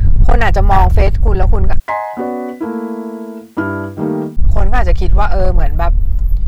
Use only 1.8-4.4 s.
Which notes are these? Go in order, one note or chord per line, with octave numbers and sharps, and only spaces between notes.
D#5 F#5 G#5 A#5 C6 B6
B3 C#4 F#4 B4 D5
A3 A#3 E4
G2 D4 E4 F6
D#3 G3 A3 A#3 D#4